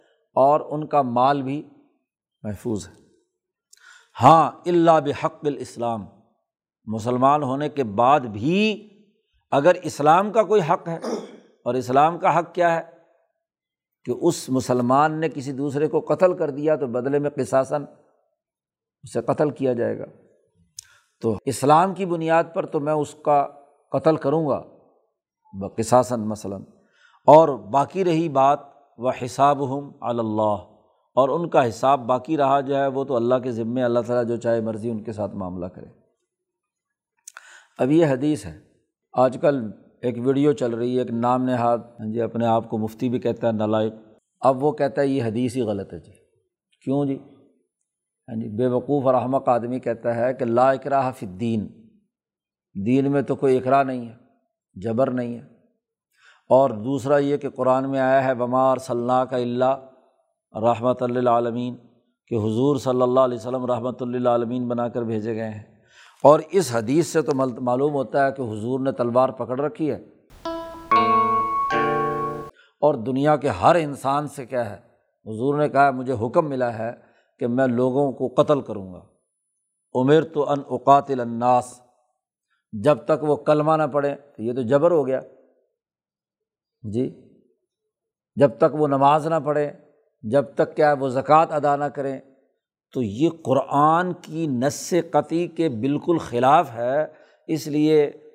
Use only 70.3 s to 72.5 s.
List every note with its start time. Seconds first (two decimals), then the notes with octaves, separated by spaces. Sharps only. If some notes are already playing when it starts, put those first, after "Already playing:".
70.45 E4
70.91 A2 A#3 C#6
71.70 A#2 D3 G5